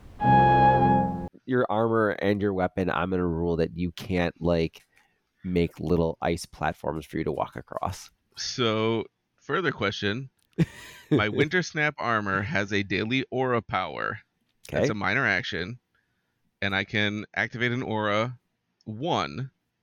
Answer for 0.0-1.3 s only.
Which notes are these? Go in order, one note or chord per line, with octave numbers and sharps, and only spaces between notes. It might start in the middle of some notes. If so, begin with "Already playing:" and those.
C2 F2 G#5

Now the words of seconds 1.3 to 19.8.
your armor and your weapon, I'm going to rule that you can't like make little ice platforms for you to walk across. So, further question. My winter snap armor has a daily aura power. Okay. That's a minor action, and I can activate an aura one,